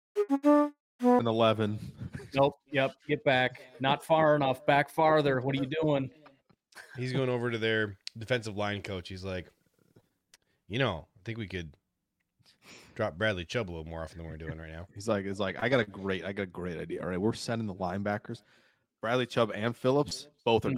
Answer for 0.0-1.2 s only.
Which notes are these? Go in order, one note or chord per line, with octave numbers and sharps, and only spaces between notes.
G#4
C#4
D4
B3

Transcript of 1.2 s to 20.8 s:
an eleven. Nope. Yep. Get back. Not far enough. Back farther. What are you doing? He's going over to their defensive line coach. He's like, you know, I think we could drop Bradley Chubb a little more often than we're doing right now. He's like, it's like, I got a great, I got a great idea. All right, we're sending the linebackers, Bradley Chubb and Phillips, both are Mhm.